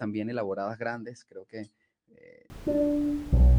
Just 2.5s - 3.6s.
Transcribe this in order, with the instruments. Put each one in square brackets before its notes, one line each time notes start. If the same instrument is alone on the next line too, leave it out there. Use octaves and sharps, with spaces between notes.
[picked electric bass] D4
B1